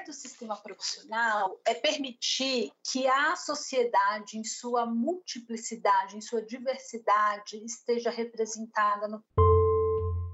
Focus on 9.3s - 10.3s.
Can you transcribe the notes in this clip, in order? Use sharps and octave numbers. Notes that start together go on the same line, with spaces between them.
F2 A4 C6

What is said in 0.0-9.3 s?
do sistema proporcional é permitir que a sociedade, em sua multiplicidade, em sua diversidade, esteja representada no,